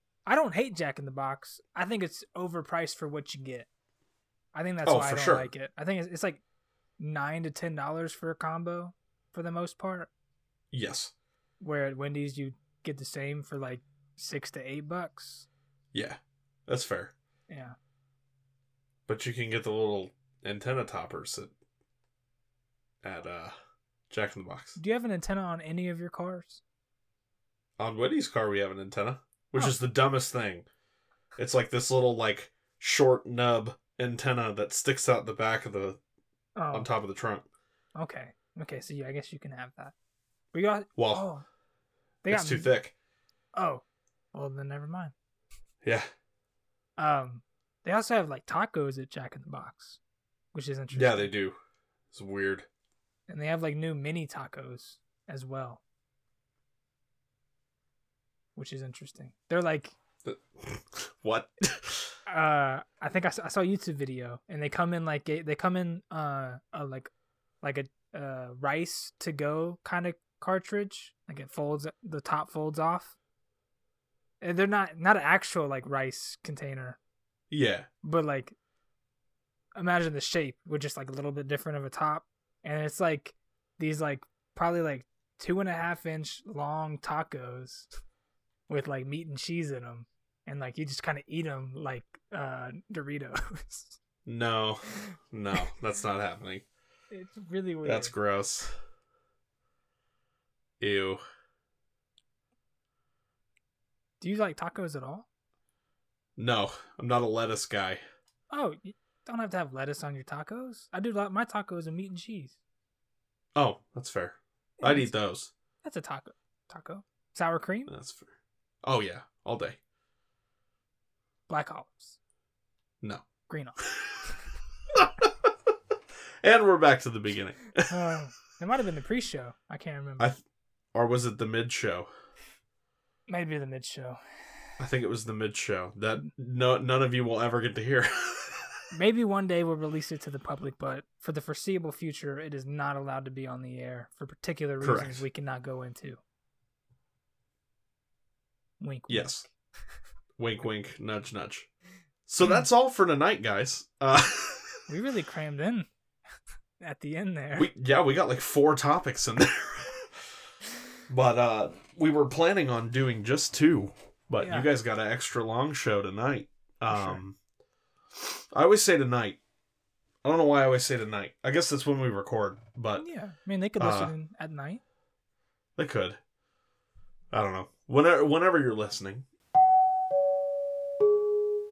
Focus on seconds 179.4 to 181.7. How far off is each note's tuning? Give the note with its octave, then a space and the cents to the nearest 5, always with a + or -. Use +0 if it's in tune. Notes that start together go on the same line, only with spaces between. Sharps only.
F#5 +25
C#5 +30
G#4 +5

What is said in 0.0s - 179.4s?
I don't hate Jack in the Box. I think it's overpriced for what you get. I think that's Oh, why I don't sure. like it. I think it's, it's like nine to ten dollars for a combo for the most part. Yes. Where at Wendy's you get the same for like six to eight bucks. Yeah. That's fair. Yeah. But you can get the little antenna toppers at at uh Jack in the Box. Do you have an antenna on any of your cars? On Wendy's car we have an antenna, which Oh. is the dumbest thing. It's like this little like short nub antenna that sticks out the back of the Oh, on top of the trunk. okay. Okay, so yeah, I guess you can have that. We got Well, oh, they it's got too thick. Oh, well then never mind. Yeah. Um, they also have like tacos at Jack in the Box, which is interesting. Yeah, they do. It's weird. and they have like new mini tacos as well, which is interesting. They're like, what? uh, I think I saw, I saw a YouTube video, and they come in like a, they come in uh, a, like like a uh, rice to go kind of cartridge, like it folds the top folds off. And they're not not an actual like rice container, yeah. but like imagine the shape with just like a little bit different of a top and it's like these like probably like two and a half inch long tacos with like meat and cheese in them and like you just kind of eat them like uh doritos No, no, that's not happening. It's really weird. That's gross. Ew. Do you like tacos at all? No, I'm not a lettuce guy. Oh, you don't have to have lettuce on your tacos. I do like my tacos and meat and cheese. Oh, that's fair. I'd that's- eat those. That's a taco. Taco. Sour cream, That's fair. Oh yeah, all day. black olives, No. green olives. and we're back to the beginning. Uh, it might have been the pre-show. I can't remember. I or was it the mid show? Maybe the mid-show. I think it was the mid show that no none of you will ever get to hear. Maybe one day we'll release it to the public, but for the foreseeable future, it is not allowed to be on the air for particular reasons Correct. we cannot go into. Wink. yes. wink wink, nudge nudge. So that's all for tonight, guys. Uh. We really crammed in at the end there. we yeah, we got like four topics in there. but uh we were planning on doing just two, but Yeah. you guys got an extra long show tonight. sure. Um I always say tonight. I don't know why I always say tonight. I guess that's when we record, but yeah, I mean they could Uh, listen in at night. They could. I don't know. Whenever whenever you're listening,